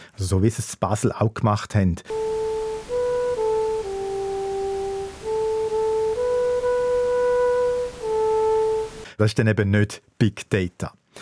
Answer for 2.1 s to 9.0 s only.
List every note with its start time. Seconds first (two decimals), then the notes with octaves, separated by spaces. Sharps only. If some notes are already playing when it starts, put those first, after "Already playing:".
Already playing: A4
2.90 B4
3.37 A4
3.83 G4
5.23 A4
5.69 A4
6.16 B4
6.62 B4
8.02 A4